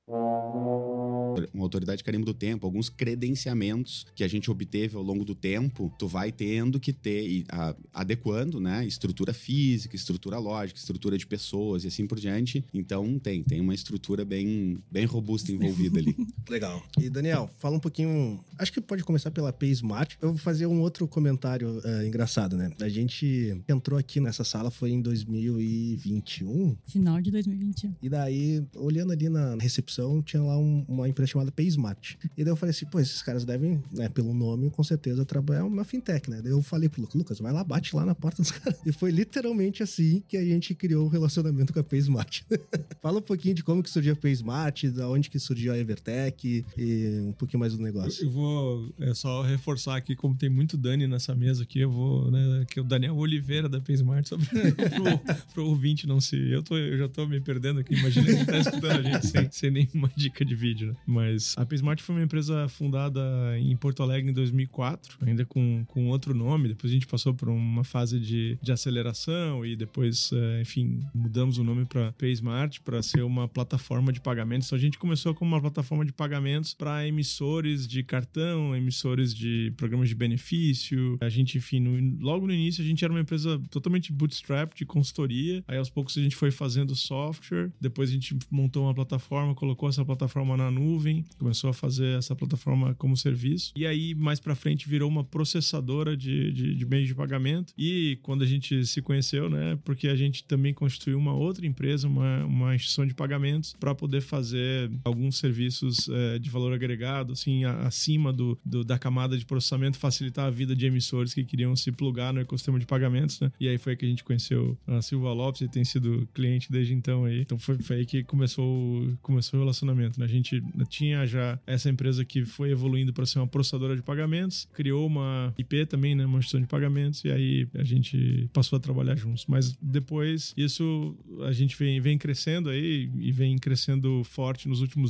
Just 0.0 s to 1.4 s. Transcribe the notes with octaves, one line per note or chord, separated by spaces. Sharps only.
A#2
B2
B2